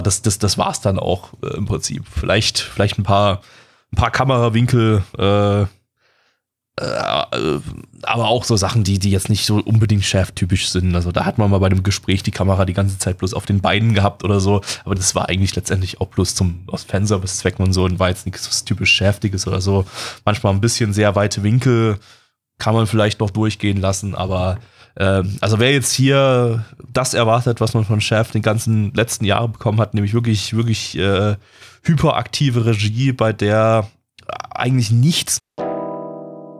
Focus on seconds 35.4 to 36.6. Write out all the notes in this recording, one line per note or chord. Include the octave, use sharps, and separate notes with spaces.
D#3 G3 B3 E4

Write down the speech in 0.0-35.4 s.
das, das, das war es dann auch äh, im Prinzip. Vielleicht, vielleicht ein paar, ein paar Kamerawinkel, äh, aber auch so Sachen, die, die jetzt nicht so unbedingt Chef-typisch sind. Also da hat man mal bei einem Gespräch die Kamera die ganze Zeit bloß auf den Beinen gehabt oder so. Aber das war eigentlich letztendlich auch bloß zum aus Fanservice-Zwecken und so und war jetzt nichts typisch Cheftiges oder so. Manchmal ein bisschen sehr weite Winkel kann man vielleicht noch durchgehen lassen, aber ähm, also wer jetzt hier das erwartet, was man von Chef den ganzen letzten Jahren bekommen hat, nämlich wirklich, wirklich äh, hyperaktive Regie, bei der eigentlich nichts